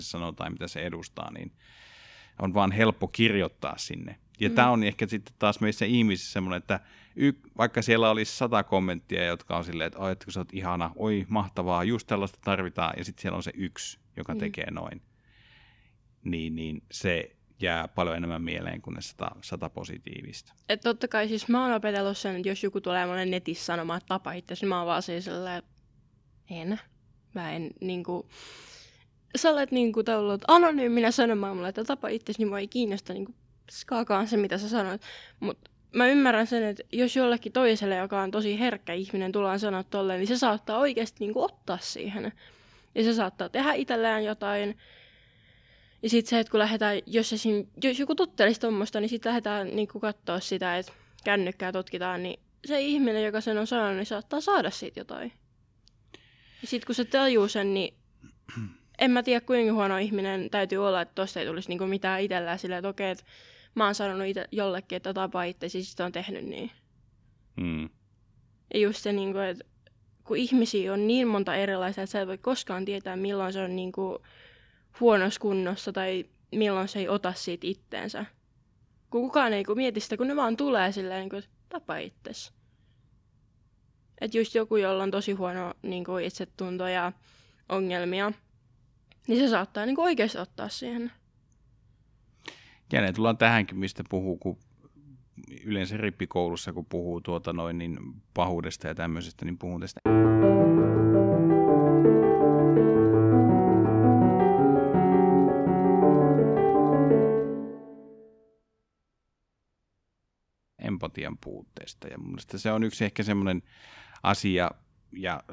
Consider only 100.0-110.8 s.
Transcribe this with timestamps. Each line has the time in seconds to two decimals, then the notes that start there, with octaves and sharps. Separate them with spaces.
100.06 A2
100.24 A2
100.42 G3
100.60 E3
100.77 A2
100.96 A2
101.13 G3
101.32 E3
101.50 G4
101.68 D3
101.86 E4
102.05 A3
102.23 G4
102.40 D3
102.59 E4
102.76 A3
102.95 A2
103.13 A2
103.32 B3
103.49 F#3
103.67 A2
103.85 A2
104.03 B3
104.21 F#3
104.40 G4
104.58 C#3
104.76 C#4
104.94 F#3
105.12 G4
105.30 C#3
105.48 C#4
105.66 F#3
105.84 G4
106.02 D3
106.21 C#4
106.38 A3
106.57 G4
106.74 D3
106.92 C#4
107.10 A3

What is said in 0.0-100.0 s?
se sanoo tai mitä se edustaa, niin on vaan helppo kirjoittaa sinne. Ja mm. tämä on ehkä sitten taas meissä ihmisissä semmoinen, että y- vaikka siellä olisi sata kommenttia, jotka on silleen, että, oi, että kun sä oot ihana, oi mahtavaa, just tällaista tarvitaan, ja sitten siellä on se yksi, joka mm. tekee noin niin, niin se jää paljon enemmän mieleen kuin ne sata, sata positiivista. Et totta kai siis mä oon opetellut sen, että jos joku tulee mulle netissä sanomaan, että tapa itse, niin mä oon vaan siis sellainen, en. Mä en niinku, sä olet niinku tullut anonyyminä sanomaan mulle, että tapa itse, niin mua ei kiinnosta niinku skaakaan se, mitä sä sanoit. Mutta mä ymmärrän sen, että jos jollekin toiselle, joka on tosi herkkä ihminen, tullaan sanoa tolleen, niin se saattaa oikeasti niin kuin ottaa siihen. Ja se saattaa tehdä itselleen jotain. Ja sitten se, että kun lähdetään, jos, esim, jos joku tuttelisi tuommoista, niin sitten lähdetään niin katsoa sitä, että kännykkää tutkitaan, niin se ihminen, joka sen on sanonut, niin saattaa saada siitä jotain. Ja sitten kun se tajuu sen, niin en mä tiedä kuinka huono ihminen täytyy olla, että tosta ei tulisi niinku mitään itsellään sillä, että okei, että mä oon sanonut ite, jollekin, että tapa itse, siis on tehnyt niin. Mm. Ja just se, niinku, että kun ihmisiä on niin monta erilaisia, että sä et voi koskaan tietää, milloin se on niinku huonossa kunnossa tai milloin se ei ota siitä itteensä. Kun kukaan ei mieti sitä, kun ne vaan tulee silleen, niin kuin, tapa itsesi. Että just joku, jolla on tosi huono niin kuin itsetunto ja ongelmia, niin se saattaa niin kuin oikeasti ottaa siihen. Ne tullaan tähänkin, mistä puhuu, kun yleensä rippikoulussa, kun puhuu tuota noin niin pahuudesta ja tämmöisestä, niin puhuu tästä